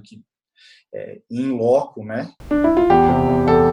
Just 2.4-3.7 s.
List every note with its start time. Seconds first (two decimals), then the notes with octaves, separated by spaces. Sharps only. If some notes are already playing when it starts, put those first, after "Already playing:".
2.51 D4
2.64 E4
2.77 F4
2.90 E2 G4
3.09 C3
3.28 E2
3.46 E2 A4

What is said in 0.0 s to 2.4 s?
Que é, em loco, né?